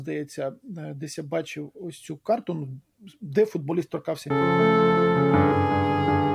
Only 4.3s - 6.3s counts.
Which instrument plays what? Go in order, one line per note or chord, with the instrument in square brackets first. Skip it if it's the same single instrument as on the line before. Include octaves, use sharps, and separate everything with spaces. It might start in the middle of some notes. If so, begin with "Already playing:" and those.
Already playing: [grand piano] C#3 [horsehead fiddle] A4
[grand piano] F3
A3
F3
F3
C#3
[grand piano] G2 [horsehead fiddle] G#4
[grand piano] G2
G2
D3
G2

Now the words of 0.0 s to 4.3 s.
здається, е, десь я бачив ось цю карту, ну, де футболіст торкався